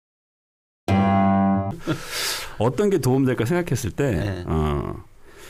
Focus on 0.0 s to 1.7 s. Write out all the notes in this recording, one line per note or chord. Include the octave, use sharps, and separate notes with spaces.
G2